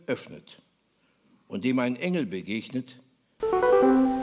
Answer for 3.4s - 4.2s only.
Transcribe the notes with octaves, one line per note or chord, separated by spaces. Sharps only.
A4
F#4
B4
G4
C4